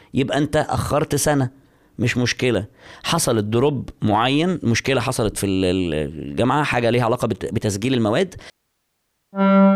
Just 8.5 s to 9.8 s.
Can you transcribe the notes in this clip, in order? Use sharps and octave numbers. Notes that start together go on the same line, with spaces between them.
G3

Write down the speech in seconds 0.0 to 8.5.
يبقى أنت أخرت سنة. مش مشكلة. حصلت دروب معين مشكلة حصلت في ال- ال- الجامعة حاجة ليها علاقة بت- بتسجيل المواد